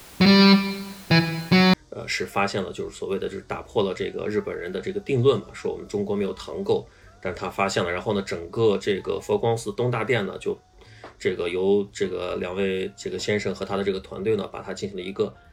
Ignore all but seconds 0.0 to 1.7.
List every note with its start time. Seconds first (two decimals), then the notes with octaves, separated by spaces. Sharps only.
0.21 F#3
0.26 G3
1.11 E3
1.52 F#3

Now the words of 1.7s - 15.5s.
呃，是发现了，就是所谓的，就是打破了这个日本人的这个定论嘛，说我们中国没有唐构，但是他发现了，然后呢，整个这个佛光寺东大殿呢，就这个由这个两位这个先生和他的这个团队呢，把它进行了一个